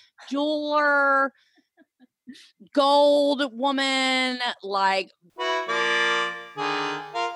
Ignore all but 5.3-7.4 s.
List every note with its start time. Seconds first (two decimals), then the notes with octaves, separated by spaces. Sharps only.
5.39 E4 F#4 B4
5.69 F3 A#3 D5
6.57 D3 D#3 G#4
7.15 F4 A#4 F5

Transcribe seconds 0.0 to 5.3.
jeweler, gold woman, like